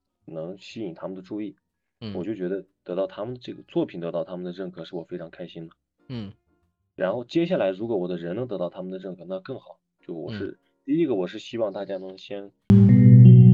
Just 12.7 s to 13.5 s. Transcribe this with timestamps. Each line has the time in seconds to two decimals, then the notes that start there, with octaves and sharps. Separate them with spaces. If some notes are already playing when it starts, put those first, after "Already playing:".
Already playing: A2 G3
12.89 B2
13.25 F#3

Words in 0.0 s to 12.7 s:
能吸引他们的注意。嗯，我就觉得得到他们这个作品得到他们的认可，是我非常开心的。嗯，然后接下来如果我的人能得到他们的认可，那更好。就我是第一个，我是希望大家能先